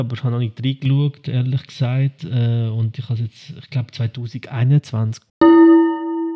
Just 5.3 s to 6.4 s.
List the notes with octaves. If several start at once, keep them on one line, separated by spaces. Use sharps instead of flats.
E4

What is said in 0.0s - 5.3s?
aber ich habe noch nicht reingeschaut, ehrlich gesagt. Äh, Und ich habe jetzt, ich glaube 2021,